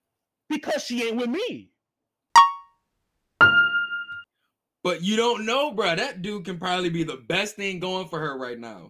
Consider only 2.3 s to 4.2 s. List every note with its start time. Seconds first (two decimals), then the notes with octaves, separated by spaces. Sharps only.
2.36 A#5 C#6
3.41 F6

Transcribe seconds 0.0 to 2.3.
because she ain't with me.